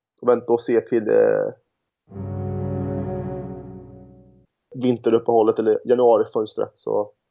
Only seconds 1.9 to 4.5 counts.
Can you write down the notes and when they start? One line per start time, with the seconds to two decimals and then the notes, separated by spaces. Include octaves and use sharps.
2.10 B1 G2 C#3 F#3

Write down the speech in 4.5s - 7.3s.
vinteruppehållet eller januarifönstret. Så...